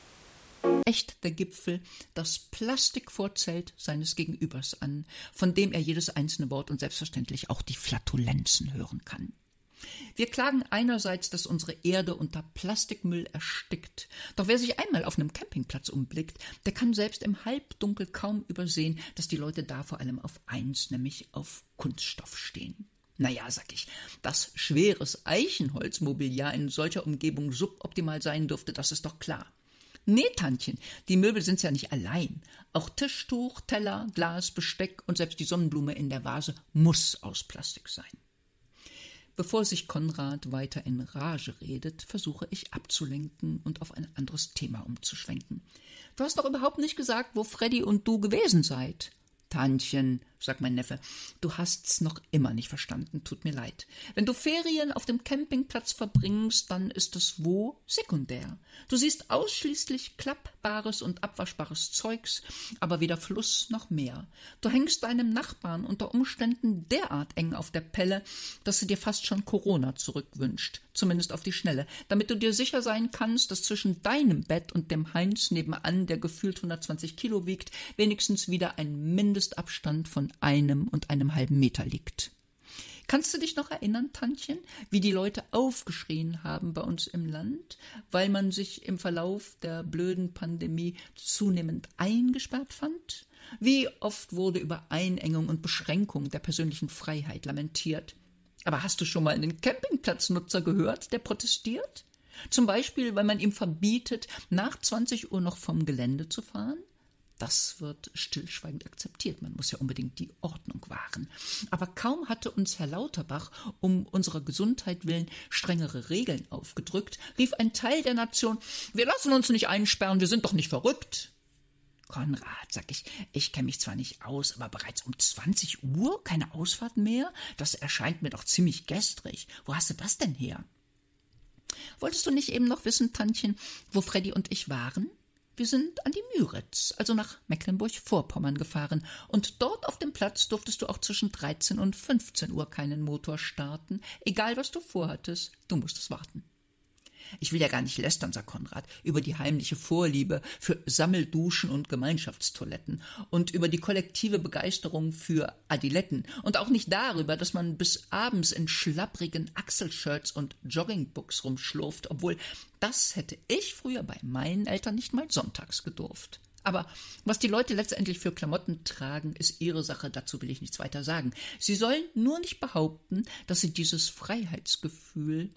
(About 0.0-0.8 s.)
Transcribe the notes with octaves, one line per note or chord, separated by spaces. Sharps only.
F3 A#3 C#4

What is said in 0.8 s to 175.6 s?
echt der Gipfel, das Plastikvorzelt seines Gegenübers an, von dem er jedes einzelne Wort und selbstverständlich auch die Flatulenzen hören kann. Wir klagen einerseits, dass unsere Erde unter Plastikmüll erstickt. Doch wer sich einmal auf einem Campingplatz umblickt, der kann selbst im Halbdunkel kaum übersehen, dass die Leute da vor allem auf eins, nämlich auf Kunststoff stehen. Naja, sag ich, dass schweres Eichenholzmobiliar in solcher Umgebung suboptimal sein dürfte, das ist doch klar. Nee, Tantchen, die Möbel sind's ja nicht allein. Auch Tischtuch, Teller, Glas, Besteck und selbst die Sonnenblume in der Vase muss aus Plastik sein. Bevor sich Konrad weiter in Rage redet, versuche ich abzulenken und auf ein anderes Thema umzuschwenken. Du hast doch überhaupt nicht gesagt, wo Freddy und du gewesen seid. Tantchen, sagt mein Neffe, du hast's noch immer nicht verstanden, tut mir leid. Wenn du Ferien auf dem Campingplatz verbringst, dann ist es wo sekundär. Du siehst ausschließlich klappbares und abwaschbares Zeugs, aber weder Fluss noch Meer. Du hängst deinem Nachbarn unter Umständen derart eng auf der Pelle, dass er dir fast schon Corona zurückwünscht, zumindest auf die Schnelle, damit du dir sicher sein kannst, dass zwischen deinem Bett und dem Heinz nebenan, der gefühlt 120 Kilo wiegt, wenigstens wieder ein Mindestabstand von einem und einem halben Meter liegt. Kannst du dich noch erinnern, Tantchen, wie die Leute aufgeschrien haben bei uns im Land, weil man sich im Verlauf der blöden Pandemie zunehmend eingesperrt fand? Wie oft wurde über Einengung und Beschränkung der persönlichen Freiheit lamentiert? Aber hast du schon mal einen Campingplatznutzer gehört, der protestiert? Zum Beispiel, weil man ihm verbietet, nach 20 Uhr noch vom Gelände zu fahren? Das wird stillschweigend akzeptiert. Man muss ja unbedingt die Ordnung wahren. Aber kaum hatte uns Herr Lauterbach um unserer Gesundheit willen strengere Regeln aufgedrückt, rief ein Teil der Nation, wir lassen uns nicht einsperren, wir sind doch nicht verrückt. Konrad, sag ich, ich kenne mich zwar nicht aus, aber bereits um 20 Uhr keine Ausfahrt mehr? Das erscheint mir doch ziemlich gestrig. Wo hast du das denn her? Wolltest du nicht eben noch wissen, Tantchen, wo Freddy und ich waren? Wir sind an die Müritz, also nach Mecklenburg-Vorpommern gefahren, und dort auf dem Platz durftest du auch zwischen 13 und 15 Uhr keinen Motor starten, egal was du vorhattest, du musstest warten. Ich will ja gar nicht lästern, sagt Konrad, über die heimliche Vorliebe für Sammelduschen und Gemeinschaftstoiletten und über die kollektive Begeisterung für Adiletten und auch nicht darüber, dass man bis abends in schlapprigen Achselshirts und Joggingbooks rumschlurft, obwohl das hätte ich früher bei meinen Eltern nicht mal sonntags gedurft. Aber was die Leute letztendlich für Klamotten tragen, ist ihre Sache, dazu will ich nichts weiter sagen. Sie sollen nur nicht behaupten, dass sie dieses Freiheitsgefühl